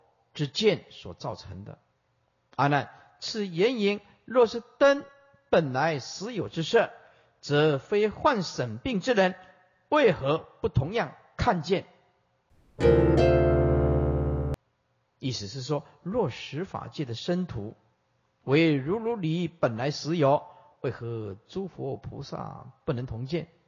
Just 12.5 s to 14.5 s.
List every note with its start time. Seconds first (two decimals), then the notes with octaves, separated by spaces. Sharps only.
12.80 D2 C3 E3 F3 A#4
13.17 F4 C5 E5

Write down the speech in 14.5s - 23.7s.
意思是说，若十法界的生土为如如理本来实有，为何诸佛菩萨不能同见？